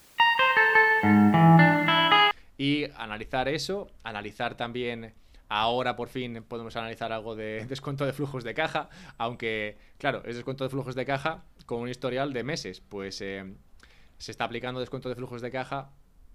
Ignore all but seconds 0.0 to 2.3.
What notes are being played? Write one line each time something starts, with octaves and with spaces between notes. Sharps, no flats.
A#5
C5
A4
A4
G#2
E3
D4
E4
G#4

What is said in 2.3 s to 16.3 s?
y analizar eso, analizar también ahora por fin podemos analizar algo de descuento de flujos de caja, aunque claro, es descuento de flujos de caja con un historial de meses, pues eh, se está aplicando descuento de flujos de caja